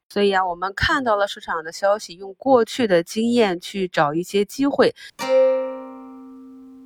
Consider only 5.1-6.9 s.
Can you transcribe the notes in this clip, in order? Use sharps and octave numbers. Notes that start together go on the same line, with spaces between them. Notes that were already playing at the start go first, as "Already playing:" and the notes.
C4 A#4 D5